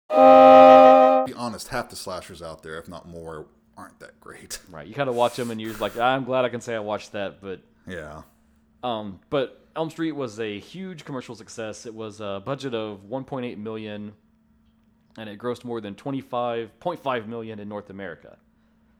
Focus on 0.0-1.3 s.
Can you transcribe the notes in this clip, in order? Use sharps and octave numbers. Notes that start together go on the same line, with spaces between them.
C4 D#5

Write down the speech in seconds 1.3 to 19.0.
be honest, half the slashers out there, if not more, aren't that great. Right. You kind of watch them and you're like, I'm glad I can say I watched that, but yeah. um, but Elm Street was a huge commercial success. It was a budget of 1.8 million, and it grossed more than 25.5 million in North America.